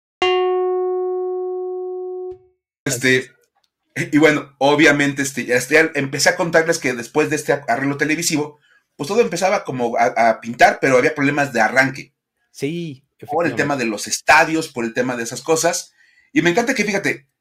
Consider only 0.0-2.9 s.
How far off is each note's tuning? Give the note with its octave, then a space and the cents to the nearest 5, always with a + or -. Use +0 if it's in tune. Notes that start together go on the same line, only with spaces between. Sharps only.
F#4 -15